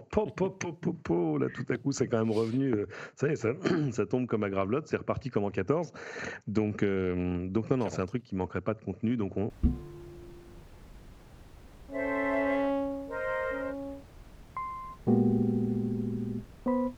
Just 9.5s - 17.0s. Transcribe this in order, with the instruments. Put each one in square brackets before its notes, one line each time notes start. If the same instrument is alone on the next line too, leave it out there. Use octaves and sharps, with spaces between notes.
[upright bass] D3 F4
[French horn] C#4 [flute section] A4 C5 E5
[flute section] A#4 C5 D#5
[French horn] C#4
[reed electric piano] C6
A#2 G#3 A#3 B3 F#4 G4
B3 C5 B5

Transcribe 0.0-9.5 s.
Pop, pop, pop, pop, pop là, tout à coup, c'est quand même revenu. Euh, ça, ça, ça tombe comme à gravelotte, c'est reparti comme en 14. Donc, euh, donc non, non, c'est un truc qui manquerait pas de contenu, donc on,